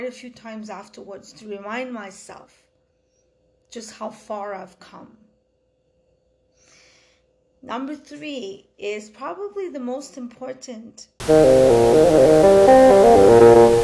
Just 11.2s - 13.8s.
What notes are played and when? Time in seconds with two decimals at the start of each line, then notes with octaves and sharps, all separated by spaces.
11.29 D#3
11.45 C3
11.70 A#2
11.94 D#3
12.04 F3
12.10 D#3
12.19 C3
12.26 D#3
12.43 G3
12.68 C4
12.92 G3
13.03 A#3
13.16 G2
13.28 A#2
13.41 A#2
13.55 A#2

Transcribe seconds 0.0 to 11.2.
a few times afterwards to remind myself just how far I've come. Number three is probably the most important